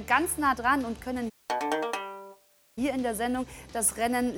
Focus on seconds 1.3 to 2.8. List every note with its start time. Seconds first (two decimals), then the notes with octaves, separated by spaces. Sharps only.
1.50 B2
1.61 D3
1.72 D#3
1.82 A#3
1.93 G3